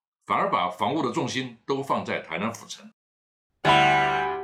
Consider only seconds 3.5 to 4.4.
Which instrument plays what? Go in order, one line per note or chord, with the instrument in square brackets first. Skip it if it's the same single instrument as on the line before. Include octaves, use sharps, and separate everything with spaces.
[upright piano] D2 E4 B5 [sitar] G3 [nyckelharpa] F#5